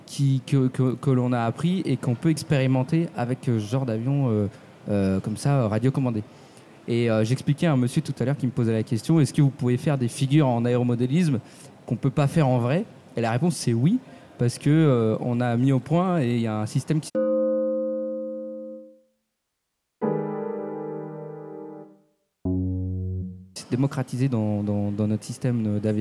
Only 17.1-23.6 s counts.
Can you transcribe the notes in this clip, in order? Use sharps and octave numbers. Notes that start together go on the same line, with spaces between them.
A3 D#4 C5 D#6
D#3 G3 G#3 A4 B4
F#2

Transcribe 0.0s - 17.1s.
que, l'on a appris et qu'on peut expérimenter avec euh, ce genre d'avion euh, comme ça, radiocommandé. Et j'expliquais à un monsieur tout à l'heure qui me posait la question est-ce que vous pouvez faire des figures en aéromodélisme qu'on peut pas faire en vrai? Et la réponse c'est oui, parce que euh, on a mis au point et il y a un système qui